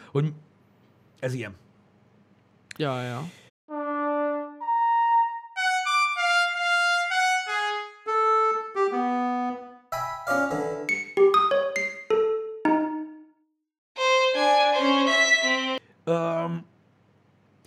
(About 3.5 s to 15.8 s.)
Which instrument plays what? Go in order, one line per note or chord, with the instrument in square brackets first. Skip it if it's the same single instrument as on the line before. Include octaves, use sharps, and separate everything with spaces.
[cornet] D4
A#5
[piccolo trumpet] F#5
D6
F5
F5
F#5
G#4
[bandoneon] A4
G4
B3
[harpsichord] E5 G5 G#5 B5
C#4 F4 D5 F5
D3 E3
[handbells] C#7
G4
D#6
C#5
C7
A4
D#4
[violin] C5
D4 G#5
C#4 C5
E5 B6
C4